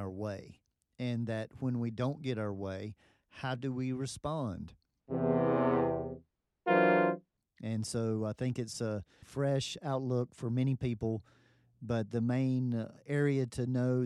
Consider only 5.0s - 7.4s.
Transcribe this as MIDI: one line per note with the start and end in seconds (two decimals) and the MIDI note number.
5.10 6.12 40
5.10 6.12 48
6.68 7.11 52
6.68 7.11 54
6.68 7.11 62
6.68 7.11 65
6.68 7.11 70
6.68 7.11 72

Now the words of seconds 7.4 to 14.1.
And so I think it's a fresh outlook for many people. But the main uh, area to know